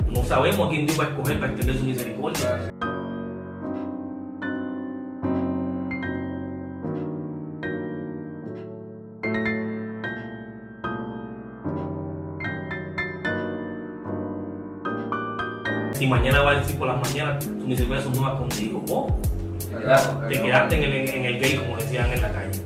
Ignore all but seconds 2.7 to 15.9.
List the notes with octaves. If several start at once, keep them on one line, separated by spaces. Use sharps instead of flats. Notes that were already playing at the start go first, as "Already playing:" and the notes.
Already playing: F#1 F#2 F#3 A#3
F#1 F#2 F#3 A#3 D#6 G6
G2 F#3 C4 D#4
G2 F#3 C4 D#4 F#6 A6
F#1 F#2 F#3 C4 D#4
C7
F#1 F#2 F#3 C4 D#4 G6 A#6
G2 D#3 F#3 A#3
G2 D#3 F#3 A#3 G6 A#6
A2 F#3 A3
A2 F#3 A3 C7
A#6
A6 C7
C2 A#2 A3 G6 A#6
C2 A#2 A3 D#6 G6
F#1 F#2 D#3 G3
C7
F#1 F#2 D#3 G3 G6 A#6
A6 C7
A6 C7
G1 G2 F#3 A#3 D#4 F#6 A6
G1 G2 F#3 A#3 D#4
A1 A2 G3 A#3 D4 D#6 G6
D6 F#6
D#6 G6
A1 A2 G3 A#3 D4 G6 A#6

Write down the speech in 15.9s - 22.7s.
Si mañana va a decir por las mañanas, sus misericordias son nuevas contigo. O te quedaste en el, en el gay, como decían en la calle.